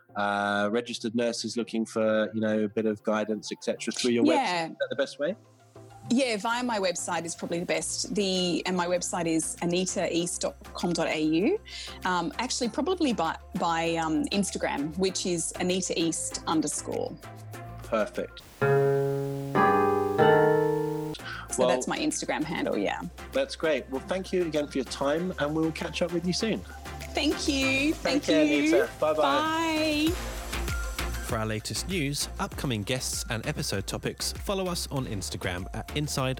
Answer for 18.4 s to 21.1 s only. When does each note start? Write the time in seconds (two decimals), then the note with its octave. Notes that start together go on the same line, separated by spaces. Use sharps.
18.61 C#3
19.55 G2 G4 G#4
20.18 D#3 A4 F#5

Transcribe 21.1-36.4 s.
So well, that's my Instagram handle. Yeah. That's great. Well, thank you again for your time, and we'll catch up with you soon. Thank you. Thank, Take you. Care, Anita. Bye-bye. Bye. For our latest news, upcoming guests, and episode topics, follow us on Instagram at inside